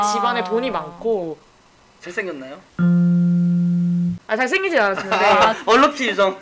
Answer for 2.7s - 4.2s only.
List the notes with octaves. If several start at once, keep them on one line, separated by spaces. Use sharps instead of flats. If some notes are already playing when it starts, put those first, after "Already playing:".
F3 F6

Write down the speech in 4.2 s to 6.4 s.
아 잘생기진 않았는데 아, 얼럭키 유정.